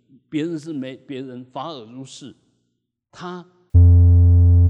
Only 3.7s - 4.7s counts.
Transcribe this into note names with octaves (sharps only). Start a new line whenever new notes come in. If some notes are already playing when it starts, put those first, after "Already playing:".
F2